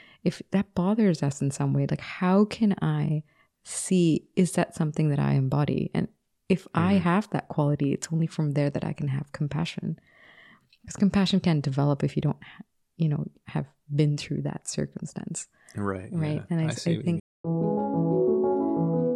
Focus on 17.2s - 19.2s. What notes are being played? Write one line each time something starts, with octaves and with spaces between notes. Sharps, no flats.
E3
G#3
C#4
E3
F#3
A3
C#4
E4
E3
B3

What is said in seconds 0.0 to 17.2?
if that bothers us in some way, like how can I see is that something that I embody? And if I have that quality, it's only from there that I can have compassion. Because compassion can't develop if you don't, you know, have been through that circumstance Right. right yeah. and i, I, see what you mean.